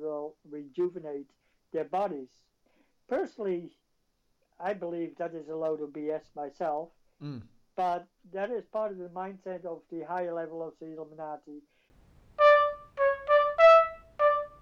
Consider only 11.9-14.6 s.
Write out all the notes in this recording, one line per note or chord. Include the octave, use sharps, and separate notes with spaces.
D5
C#5
D5
E5
D5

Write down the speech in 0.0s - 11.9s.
will rejuvenate their bodies. Personally, I believe that is a load of BS myself, Mm. but that is part of the mindset of the higher level of the Illuminati